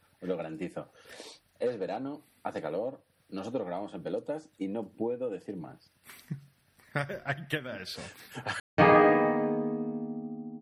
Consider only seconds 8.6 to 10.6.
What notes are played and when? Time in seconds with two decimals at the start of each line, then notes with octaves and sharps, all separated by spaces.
8.78 D#3 A#3 B3 G#4